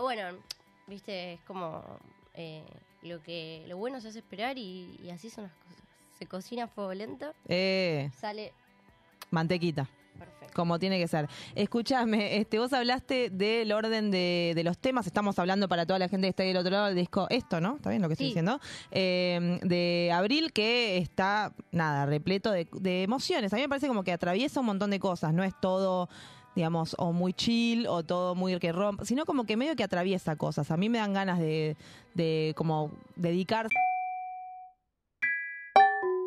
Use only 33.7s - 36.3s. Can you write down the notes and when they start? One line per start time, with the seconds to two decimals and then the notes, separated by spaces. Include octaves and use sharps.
33.71 F#5 D7
35.22 G#6 B6 D7
35.76 G#4 G5 A6
36.03 F#4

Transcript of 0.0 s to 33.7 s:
bueno, viste, es como eh, lo que lo bueno se hace esperar y, y así son las cosas. Se cocina a fuego lento, Eh, sale mantequita. perfecto. Como tiene que ser. Escúchame, este, vos hablaste del orden de, de los temas. Estamos hablando para toda la gente que está ahí del otro lado del disco. Esto, ¿no? ¿Está bien lo que estoy diciendo? Eh, de Abril, que está, nada, repleto de, de emociones. A mí me parece como que atraviesa un montón de cosas. No es todo digamos, o muy chill o todo muy que rompe, sino como que medio que atraviesa cosas. A mí me dan ganas de, de como dedicar